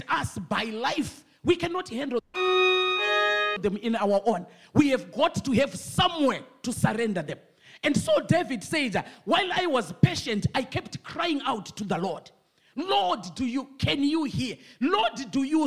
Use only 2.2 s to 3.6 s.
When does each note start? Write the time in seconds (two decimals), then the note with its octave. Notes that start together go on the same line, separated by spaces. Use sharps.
2.34 F#4 D#6
2.98 G#4 D#5